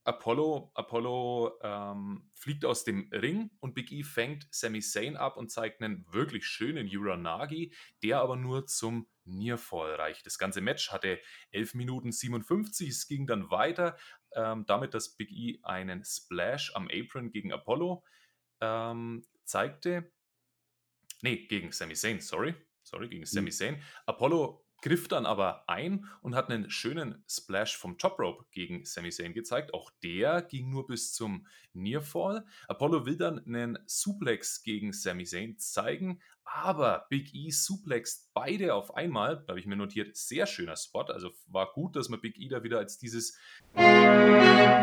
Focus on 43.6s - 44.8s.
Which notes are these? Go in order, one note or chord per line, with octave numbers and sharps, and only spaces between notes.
B2 G#3 F4
F#4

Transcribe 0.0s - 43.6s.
Apollo, Apollo ähm, fliegt aus dem Ring und Big E fängt Sami Zayn ab und zeigt einen wirklich schönen Uranagi, der aber nur zum Nearfall reicht. Das ganze Match hatte 11 Minuten 57. Es ging dann weiter, ähm, damit dass Big E einen Splash am Apron gegen Apollo ähm, zeigte. Nee, gegen Sami Zayn, sorry. Sorry, gegen Sami mhm. Zayn. Apollo griff dann aber ein und hat einen schönen Splash vom Top Rope gegen Sami Zayn gezeigt. Auch der ging nur bis zum Nearfall. Apollo will dann einen Suplex gegen Sami Zayn zeigen, aber Big E suplext beide auf einmal. Da habe ich mir notiert, sehr schöner Spot. Also war gut, dass man Big E da wieder als dieses